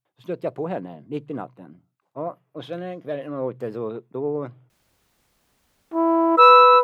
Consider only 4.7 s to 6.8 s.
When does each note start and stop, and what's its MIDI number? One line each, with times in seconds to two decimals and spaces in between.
5.94 6.34 64
6.38 6.81 71
6.38 6.78 88